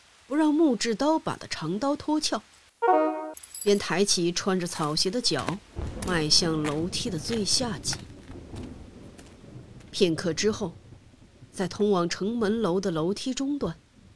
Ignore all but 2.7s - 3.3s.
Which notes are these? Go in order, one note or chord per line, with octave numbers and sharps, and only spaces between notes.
A#4
F#4
D#4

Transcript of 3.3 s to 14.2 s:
便抬起穿着草鞋的脚，迈向楼梯的最下级。片刻之后，在通往城门楼的楼梯中段，